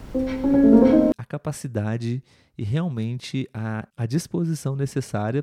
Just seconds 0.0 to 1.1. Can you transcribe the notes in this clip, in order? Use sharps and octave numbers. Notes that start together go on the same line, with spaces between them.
C4
C#4
C#4
A3
A#3
C4
D#4